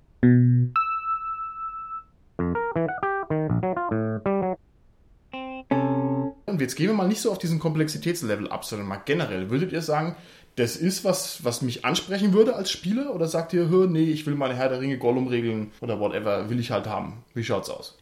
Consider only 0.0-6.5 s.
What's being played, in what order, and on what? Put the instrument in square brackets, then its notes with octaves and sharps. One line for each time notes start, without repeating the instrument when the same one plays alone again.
[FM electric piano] B2
E6
[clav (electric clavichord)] F2
A#4
E3
F#5
G4
D#3
A#1
F#3
F4
A2
G3
F#3
[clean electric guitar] C4
[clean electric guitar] C3 [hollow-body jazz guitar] C#4 A4